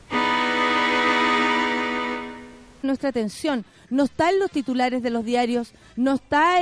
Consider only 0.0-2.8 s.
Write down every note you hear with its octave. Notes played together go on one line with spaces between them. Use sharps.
B3 D#4 E4 G#4 B4 D5